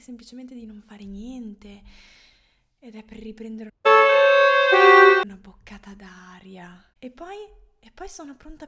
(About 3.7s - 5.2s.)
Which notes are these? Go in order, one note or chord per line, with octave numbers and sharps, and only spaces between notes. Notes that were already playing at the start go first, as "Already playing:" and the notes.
A4 C#5
C5
F#4 G4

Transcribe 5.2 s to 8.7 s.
una boccata d'aria. E poi, e poi sono pronta